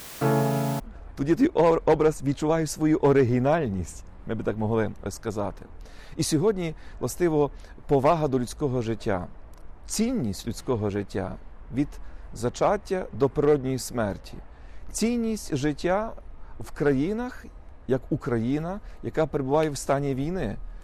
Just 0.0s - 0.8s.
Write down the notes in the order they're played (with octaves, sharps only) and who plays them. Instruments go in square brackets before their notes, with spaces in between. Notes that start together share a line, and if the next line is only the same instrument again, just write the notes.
[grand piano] C#3 E3 A3